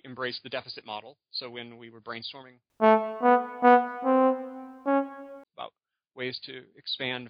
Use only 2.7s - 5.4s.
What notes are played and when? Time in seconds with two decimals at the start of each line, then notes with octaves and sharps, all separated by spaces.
2.82 A3
3.23 B3
3.63 B3
4.05 C4
4.86 C#4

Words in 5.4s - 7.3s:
about ways to expand